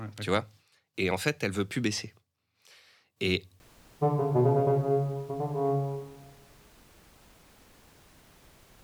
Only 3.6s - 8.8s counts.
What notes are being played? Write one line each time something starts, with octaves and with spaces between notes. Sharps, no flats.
D3
C#3
B2
C#3
C#3
C#3
C#3
C#3
D3
C#3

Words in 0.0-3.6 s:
Ouais, Tu vois Et en fait, elle veut plus baisser. Et